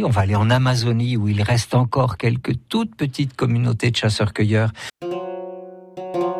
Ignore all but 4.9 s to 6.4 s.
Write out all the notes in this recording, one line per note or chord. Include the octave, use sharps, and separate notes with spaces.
F3
F#3
F#3
F3
F#3